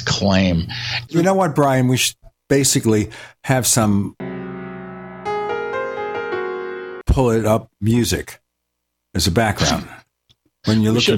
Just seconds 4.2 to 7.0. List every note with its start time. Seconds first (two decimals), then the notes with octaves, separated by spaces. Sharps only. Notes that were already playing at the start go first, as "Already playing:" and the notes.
Already playing: C#2 C3 F#3
5.25 G#4
5.49 A#4
5.73 C5
5.97 G#4
6.15 A#4
6.32 F#4